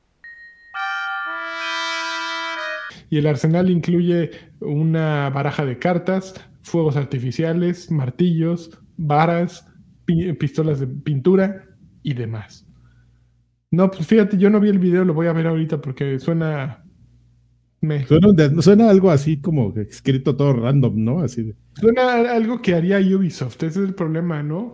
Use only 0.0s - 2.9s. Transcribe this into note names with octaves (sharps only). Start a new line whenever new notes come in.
A#6
G5 D6 F6 A6
E4
G6 D#7 G7
D#5 F#6 G#6 A#6